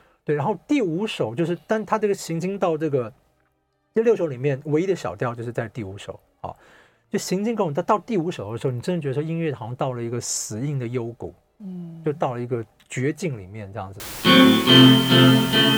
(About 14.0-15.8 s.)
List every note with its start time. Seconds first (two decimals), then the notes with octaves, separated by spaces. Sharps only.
14.25 A2 F#3 C4
14.67 C3 F3 A3
15.10 C3 F3 A3
15.53 C#3 A3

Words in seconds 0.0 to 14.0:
对。然后第五首就是，但它这个行进到这个这六首里面唯一的小调就是在第五首啊。就行进跟我们到到第五首的时候，你真的觉得说音乐好像到了一个死硬的幽谷，嗯，就到了一个绝境里面这样子。